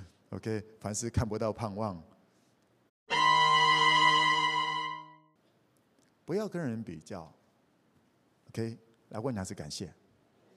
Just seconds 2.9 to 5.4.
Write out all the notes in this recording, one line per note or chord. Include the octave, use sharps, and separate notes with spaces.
D#3 B5 C6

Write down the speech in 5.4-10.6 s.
不要跟人比较。OK，来问他是感谢。